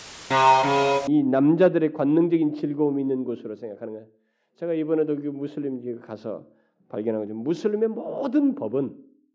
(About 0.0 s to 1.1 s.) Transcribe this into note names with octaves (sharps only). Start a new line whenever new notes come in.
C3
C#3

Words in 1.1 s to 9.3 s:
이 남자들의 관능적인 즐거움이 있는 곳으로 생각하는 거예요. 제가 이번에도 그 무슬림 가서 발견한 거죠. 무슬림의 모든 법은